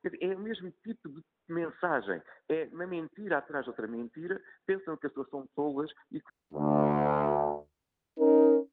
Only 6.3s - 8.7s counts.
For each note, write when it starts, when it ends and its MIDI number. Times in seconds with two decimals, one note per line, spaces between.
6.53 7.55 38
8.19 8.57 61
8.19 8.57 63
8.19 8.57 70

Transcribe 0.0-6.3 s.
é o mesmo tipo de mensagem. É uma mentira atrás de outra mentira, pensam que as pessoas são tolas e que